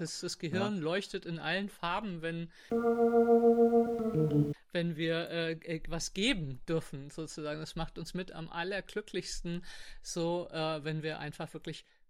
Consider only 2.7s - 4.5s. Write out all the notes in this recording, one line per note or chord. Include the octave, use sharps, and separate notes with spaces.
A#3
A3
D#3
D3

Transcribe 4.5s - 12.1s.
wenn wir äh, äh, was geben dürfen, sozusagen. Das macht uns mit am allerglücklichsten, so, äh, wenn wir einfach wirklich